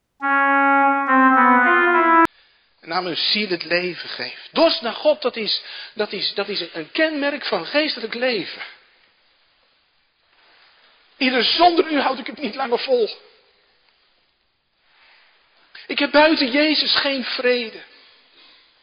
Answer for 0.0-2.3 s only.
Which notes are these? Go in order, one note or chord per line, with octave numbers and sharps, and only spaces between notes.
C#4
C4
B3
F4
E4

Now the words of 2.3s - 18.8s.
En aan mijn ziel het leven geeft. Dorst naar God, dat is, dat is, dat is een kenmerk van geestelijk leven. Ieder zonder u houd ik het niet langer vol. Ik heb buiten Jezus geen vrede.